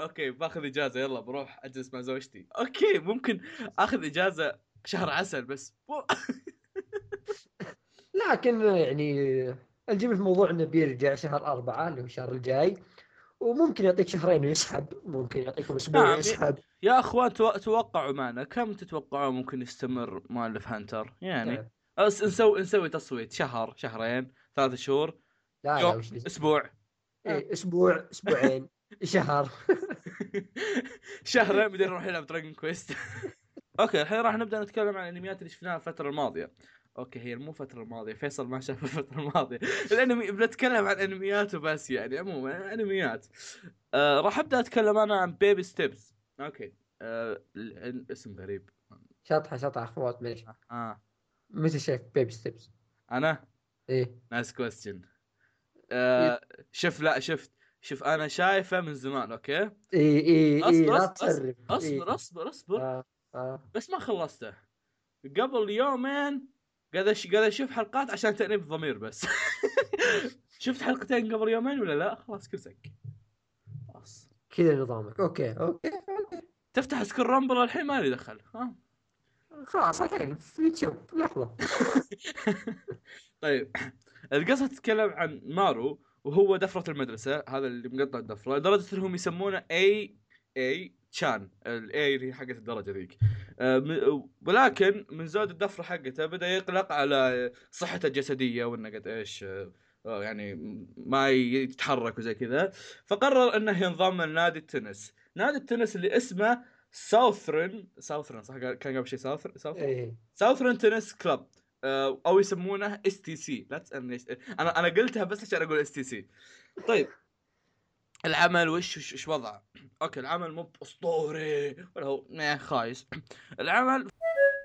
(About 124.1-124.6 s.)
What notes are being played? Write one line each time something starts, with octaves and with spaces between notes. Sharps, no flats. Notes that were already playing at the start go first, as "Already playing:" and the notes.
E5
C#5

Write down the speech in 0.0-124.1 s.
okay باخذ إجازة يلا بروح أجلس مع زوجتي. okay ممكن آخذ إجازة شهر عسل بس. لكن يعني الجميل في الموضوع إنه بيرجع شهر أربعة اللي هو الشهر الجاي. وممكن يعطيك شهرين ويسحب ممكن يعطيكم أسبوع نعم. ويسحب. يا اخوان تو- توقعوا معنا. كم تتوقعون ممكن يستمر مؤلف Hunter؟ يعني نعم. أس نسوي نسوي تصويت. شهر شهرين ثلاث شهور لا لا أسبوع. إيه، أسبوع أسبوعين شهر. شهرين بعدين نروح نلعب Dragon Quest okay الحين راح نبدأ نتكلم عن الانميات اللي شفناها الفترة الماضية. okay هي مو الفترة الماضية فيصل ما شاف الفترة الماضية. الانمي بنتكلم عن انميات وبس يعني عموما انميات. آه راح أبدأ أتكلم أنا عن Baby Steps okay. آه ال- اسم غريب. شطحة شطحة أخوات معليش آه متى شايف Baby Steps أنا؟ إيه. nice question آه شوف لا شفت. شوف أنا شايفه من زمان okay؟ أصبر، إيه لا أصبر، تسرب. أصبر أصبر أصبر. آه. آه. بس ما خلصته. قبل يومين قاعد قاعد أشوف حلقات عشان تأنيب الضمير بس. شفت حلقتين قبل يومين ولا لا؟ خلاص كل سك. خلاص. كذا نظامك. okay okay. تفتح School Rumble الحين ما لي دخل ها؟ خلاص الحين. في يوتيوب. لحظة. طيب. القصة تتكلم عن مارو وهو دفرة المدرسة هذا اللي مقطع الدفرة لدرجة إنهم يسمونه A A-chan ال A اللي هي حقت الدرجة ذيك. آه، ولكن من زود الدفرة حقته بدأ يقلق على صحته الجسدية وإنه قد إيش آه، آه، يعني ما يتحرك وزي كذا. فقرر إنه ينضم لنادي التنس. نادي التنس اللي اسمه Southern Southern صح؟ كان قبل شيء Southern Southern Southern Tennis Club أو يسمونه STC لا تسالني أنا أنا قلتها بس عشان أقول STC طيب. العمل وش وش, وش وضعه؟ أوكي العمل مو اسطوري ولا هو خايس. العمل